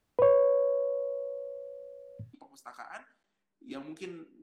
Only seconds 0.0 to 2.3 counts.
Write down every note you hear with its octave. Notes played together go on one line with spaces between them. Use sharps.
B4 C#5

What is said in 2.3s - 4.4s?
perpustakaan yang mungkin